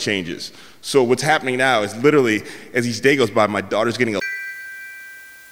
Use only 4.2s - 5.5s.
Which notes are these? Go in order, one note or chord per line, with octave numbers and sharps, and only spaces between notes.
G6 B6 D7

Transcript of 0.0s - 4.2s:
changes. So what's happening now is literally, as each day goes by, my daughter's getting a